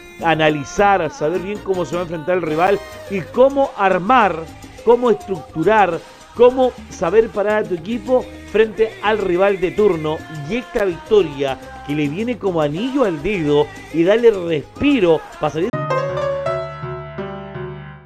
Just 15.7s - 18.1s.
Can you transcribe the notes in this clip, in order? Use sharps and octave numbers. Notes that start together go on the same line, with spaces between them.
D3 D#5
C5
C#5
D2
D5
C#5
D2 E5
D2
G3
D2